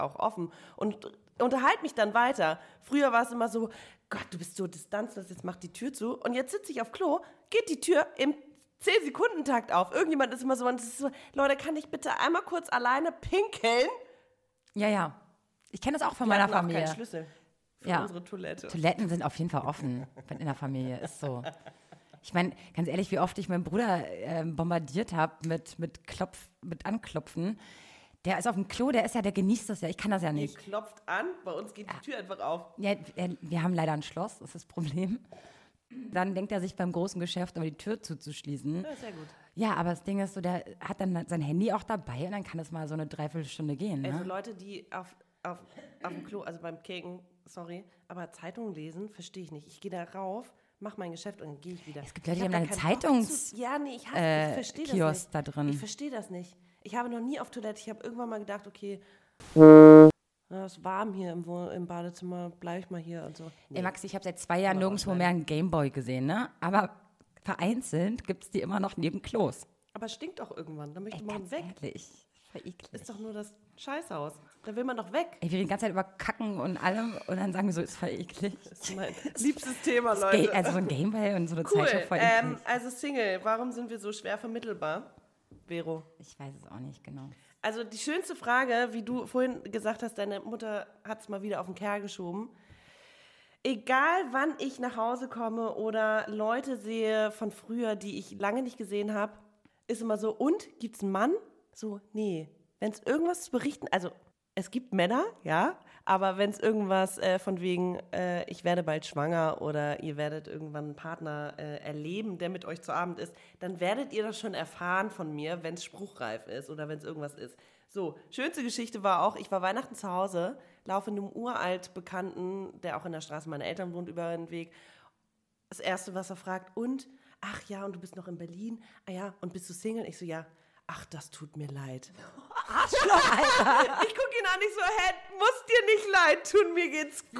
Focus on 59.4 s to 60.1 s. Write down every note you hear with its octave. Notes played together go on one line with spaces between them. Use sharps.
D#3